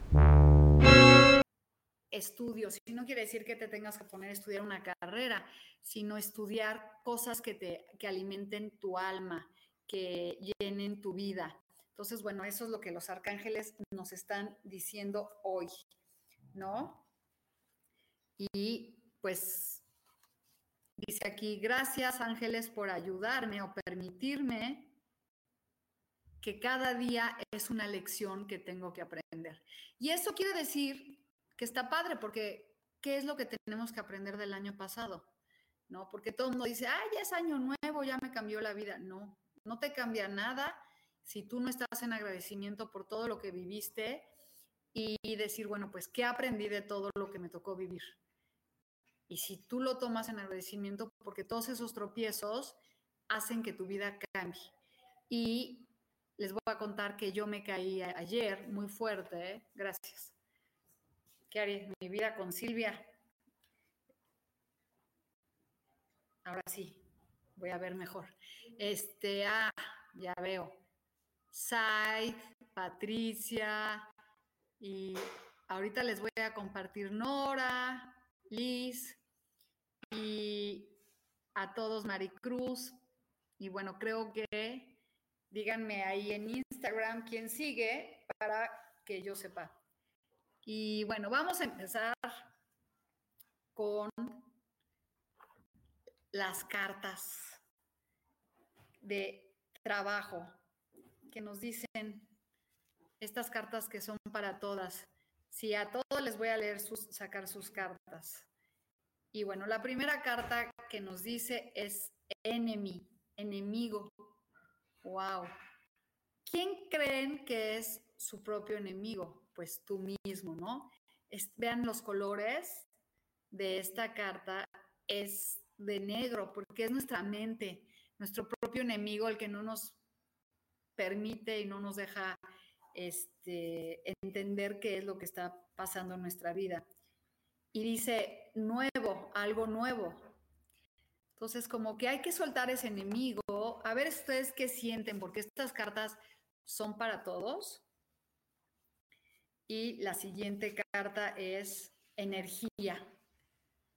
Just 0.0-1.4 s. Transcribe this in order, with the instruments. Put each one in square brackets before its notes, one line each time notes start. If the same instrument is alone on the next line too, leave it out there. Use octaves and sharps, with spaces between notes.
[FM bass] D2
[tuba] B2 [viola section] C#4 [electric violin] C5 E6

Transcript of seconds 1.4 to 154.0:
estudio. Si no quiere decir que te tengas que poner a estudiar una carrera, sino estudiar cosas que te que alimenten tu alma, que llenen tu vida. Entonces, bueno, eso es lo que los arcángeles nos están diciendo hoy, ¿no? Y pues dice aquí, gracias ángeles por ayudarme o permitirme que cada día es una lección que tengo que aprender. Y eso quiere decir que está padre, porque ¿qué es lo que tenemos que aprender del año pasado? ¿No? Porque todo el mundo dice, ay, ya es año nuevo, ya me cambió la vida. No, no te cambia nada si tú no estás en agradecimiento por todo lo que viviste y decir, bueno, pues, ¿qué aprendí de todo lo que me tocó vivir? Y si tú lo tomas en agradecimiento, porque todos esos tropiezos hacen que tu vida cambie. Y les voy a contar que yo me caí ayer muy fuerte, gracias. ¿Qué haré? Mi vida con Silvia. Ahora sí, voy a ver mejor. Este, ah, ya veo. Said, Patricia, y ahorita les voy a compartir Nora, Liz y a todos Maricruz. Y bueno, creo que díganme ahí en Instagram quién sigue para que yo sepa. Y bueno, vamos a empezar con las cartas de trabajo que nos dicen estas cartas que son para todas. Sí, a todos les voy a leer sus, sacar sus cartas. Y bueno, la primera carta que nos dice es enemy, enemigo. Wow. ¿Quién creen que es su propio enemigo? Pues tú mismo, ¿no? vean los colores de esta carta. Es de negro porque es nuestra mente, nuestro propio enemigo, el que no nos permite y no nos deja este, entender qué es lo que está pasando en nuestra vida. Y dice, nuevo, algo nuevo. Entonces, como que hay que soltar ese enemigo. A ver ustedes qué sienten, porque estas cartas son para todos. Y la siguiente carta es energía.